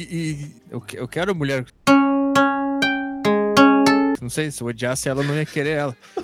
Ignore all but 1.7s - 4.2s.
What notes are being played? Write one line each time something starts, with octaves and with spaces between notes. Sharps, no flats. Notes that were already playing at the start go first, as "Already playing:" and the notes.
C#4
C#4
G5
G#3
C#4
A4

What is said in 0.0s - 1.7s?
e eu, eu quero mulher.